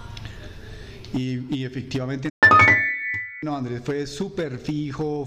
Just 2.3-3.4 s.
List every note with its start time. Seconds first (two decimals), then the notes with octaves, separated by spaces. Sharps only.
2.43 A6
2.51 D#6
2.59 C#7
2.68 B6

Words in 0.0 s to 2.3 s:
y, efectivamente